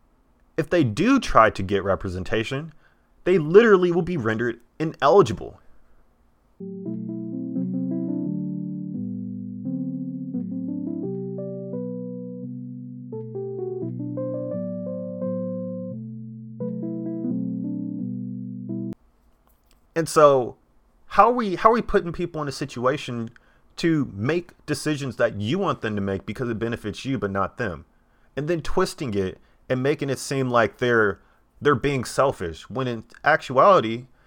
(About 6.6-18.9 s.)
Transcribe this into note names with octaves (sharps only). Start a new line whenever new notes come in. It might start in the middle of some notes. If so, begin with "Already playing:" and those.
Already playing: A2 F#3 A3 G4
B2 F#3 A3 E4
E4
C4
C3 F#3 B3 C4
C4
E4
D4
D3 F#3 A3
A2 G3 B3
D3 F#3 B3 C4
A2 F#3 A3 B3
C4
D4
E4
C3 F#3 B3 G4
D5
B2 F#3 B3 B4
C3 G3 B3
B2 A3 A4
G4
F#4
B2 F#3 B3 E4
D4
C5
D5
A2 F#3 B3 D5
C5
A2 F#3 B3 C5
B2 A3
C3 F#3 A3 B4
E4
E4
B3
B2 F#3 A3 C4
D4
B2 G3 B3
B2 G3 B3 E4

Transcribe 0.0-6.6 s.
If they do try to get representation, they literally will be rendered ineligible.